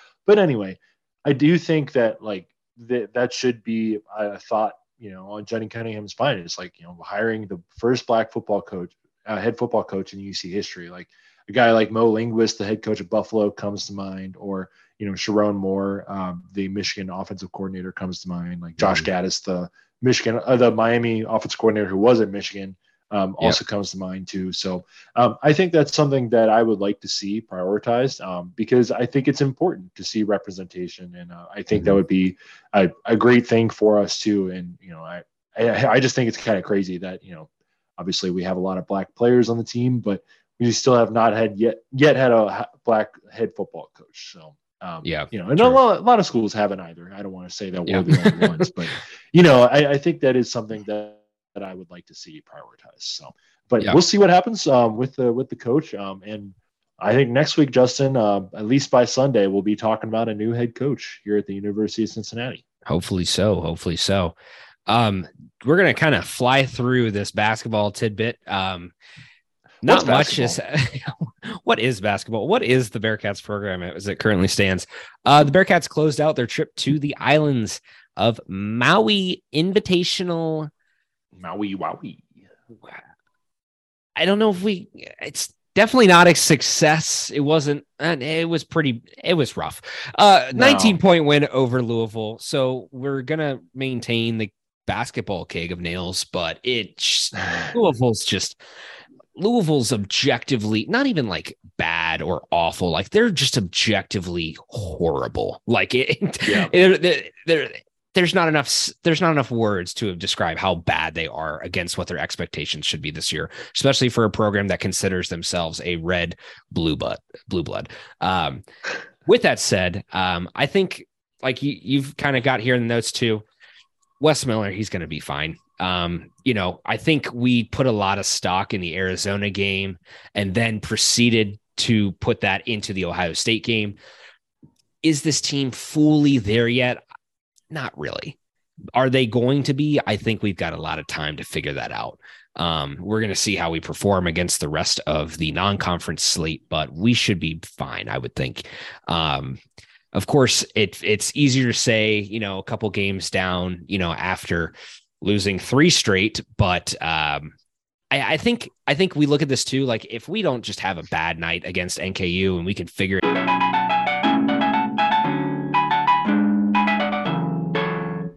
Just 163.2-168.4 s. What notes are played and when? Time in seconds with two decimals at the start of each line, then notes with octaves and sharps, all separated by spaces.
163.23 B2 F#3 C#4 E4 G#4 B4
163.35 C#5 E5
163.47 G#5 B5
163.60 G#5 B5
163.73 F#5 A5
163.89 E5 G#5
164.07 D5 F#5
164.23 C#2 B2 A3 C#4 E4 E5 G#5
164.48 D5 F#5
164.61 E5 G#5
164.73 F#5 A5
164.98 E5 G#5
165.11 F#5 A5
165.24 D2 D3 F#3 C#4
165.74 G#5 B5
165.91 F#5 A5
166.07 G#5 B5
166.25 G#2 G#3 D4
166.75 G#5 B5
166.87 E5 G#5
167.00 D5 F#5
167.12 D5 F#5
167.25 F#2 C#3 E3 E5
167.75 A4 C#5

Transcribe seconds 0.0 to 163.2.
But anyway, I do think that like that that should be a thought. You know, on Jenny Cunningham's mind. It's like you know, hiring the first black football coach, uh, head football coach in UC history. Like a guy like Mo Linguist, the head coach of Buffalo, comes to mind, or you know Sherrone Moore, um, the Michigan offensive coordinator, comes to mind. Like Josh Gattis, the Michigan, uh, the Miami offensive coordinator who was at Michigan, um, Yeah. also comes to mind too. So um, I think that's something that I would like to see prioritized um, because I think it's important to see representation, and uh, I think that Mhm. would be a, a great thing for us too. And you know, I I, I just think it's kind of crazy that you know, obviously we have a lot of black players on the team, but we still have not had yet yet had a black head football coach. So. Um, Yeah, you know, and a lot, a lot of schools haven't either. I don't want to say that Yeah. we're the only ones, but you know, I, I think that is something that, that I would like to see prioritized. So, but Yeah. we'll see what happens um, with the with the coach. Um, and I think next week, Justin, uh, at least by Sunday, we'll be talking about a new head coach here at the University of Cincinnati. Hopefully so. Hopefully so. Um, we're gonna kind of fly through this basketball tidbit. Um, not much is what is basketball? What is the Bearcats program as it currently stands? Uh, the Bearcats closed out their trip to the islands of Maui Invitational. Maui Wowie. I don't know if we. It's definitely not a success. It wasn't. And it was pretty. It was rough. Uh, No. 19 point win over Louisville. So we're gonna maintain the basketball keg of nails, but it Louisville's just. Louisville's objectively not even like bad or awful. Like they're just objectively horrible. Like it, Yeah. it- there- there's not enough there's not enough words to describe how bad they are against what their expectations should be this year, especially for a program that considers themselves a red blue blood blue blood. Um, with that said, um, I think like you, you've kind of got here in the notes too. Wes Miller, he's going to be fine. Um, you know, I think we put a lot of stock in the Arizona game and then proceeded to put that into the Ohio State game. Is this team fully there yet? Not really. Are they going to be? I think we've got a lot of time to figure that out. Um, we're going to see how we perform against the rest of the non-conference slate, but we should be fine, I would think. Um, of course, it, it's easier to say, you know, a couple games down, you know, after losing three straight, but um, I, I think I think we look at this too. Like, if we don't just have a bad night against NKU and we can figure